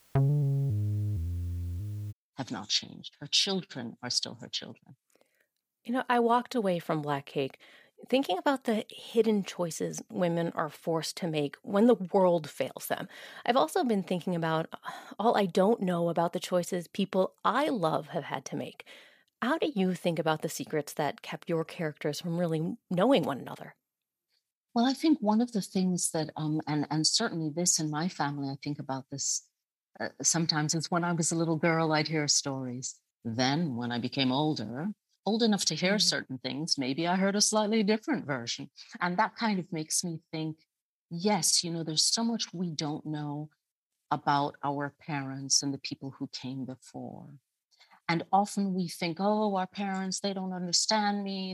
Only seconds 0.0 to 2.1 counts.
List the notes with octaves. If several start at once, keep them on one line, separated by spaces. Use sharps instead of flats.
C#3
D3
C#3
G#2
E2
F2
G#2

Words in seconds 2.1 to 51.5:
have not changed. Her children are still her children. You know, I walked away from Black Cake thinking about the hidden choices women are forced to make when the world fails them. I've also been thinking about all I don't know about the choices people I love have had to make. How do you think about the secrets that kept your characters from really knowing one another? Well, I think one of the things that, um, and and certainly this in my family, I think about this uh, sometimes it's when I was a little girl, I'd hear stories. Then, when I became older, old enough to hear mm-hmm. certain things, maybe I heard a slightly different version. And that kind of makes me think yes, you know, there's so much we don't know about our parents and the people who came before. And often we think, oh, our parents, they don't understand me.